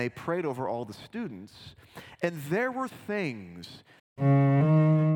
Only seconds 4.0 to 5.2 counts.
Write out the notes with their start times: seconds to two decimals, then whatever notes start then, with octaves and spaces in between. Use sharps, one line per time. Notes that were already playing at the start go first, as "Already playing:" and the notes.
4.20 C#3
4.60 D#3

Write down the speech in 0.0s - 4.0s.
they prayed over all the students. And there were things